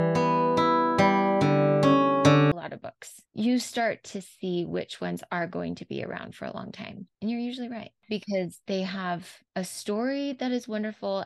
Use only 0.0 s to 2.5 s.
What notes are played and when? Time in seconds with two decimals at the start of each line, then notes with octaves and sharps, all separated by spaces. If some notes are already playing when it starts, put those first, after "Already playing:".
Already playing: E3 G3
0.15 B3
0.57 E4
0.98 G3
1.41 D3
1.83 C#4
2.25 D3